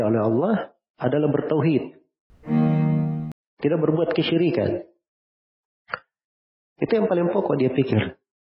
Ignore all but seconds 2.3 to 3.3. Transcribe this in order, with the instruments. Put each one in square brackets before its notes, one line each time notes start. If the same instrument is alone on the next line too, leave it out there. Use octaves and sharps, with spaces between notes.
[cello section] D#3 F#3 A#3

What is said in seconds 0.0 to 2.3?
oleh Allah adalah bertauhid.